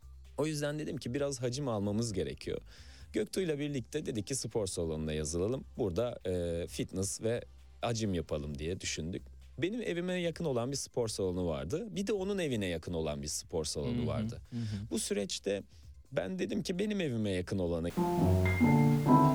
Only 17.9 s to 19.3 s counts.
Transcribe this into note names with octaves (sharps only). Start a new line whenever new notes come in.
F3
F#2 E3
C7
A#2 D3
D3 D#3 B3 C4 E4